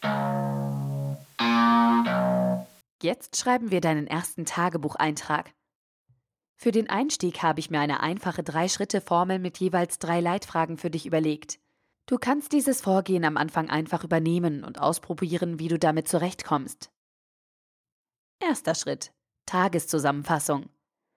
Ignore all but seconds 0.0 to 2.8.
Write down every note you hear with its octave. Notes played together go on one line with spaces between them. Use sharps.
C#2
A#2
B1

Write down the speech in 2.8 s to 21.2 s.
Jetzt schreiben wir deinen ersten Tagebucheintrag. Für den Einstieg habe ich mir eine einfache Drei-Schritte-Formel mit jeweils drei Leitfragen für dich überlegt. Du kannst dieses Vorgehen am Anfang einfach übernehmen und ausprobieren, wie du damit zurechtkommst. Erster Schritt. Tageszusammenfassung.